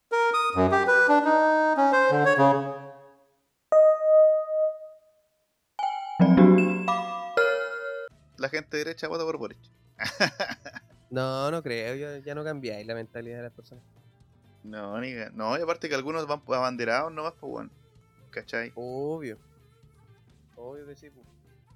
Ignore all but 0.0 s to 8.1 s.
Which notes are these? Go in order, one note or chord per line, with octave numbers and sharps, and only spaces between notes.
A#4
D#6
F#2
G4
B4
D4
D#4
C#4
C5
D3
C#5
C#3
D#5
G5 G#5
F3 F#3 C4 D5
F#3 A#3 B3 D4 F#4 G4
E7
F5 B5 D6
A#4 C#5 F6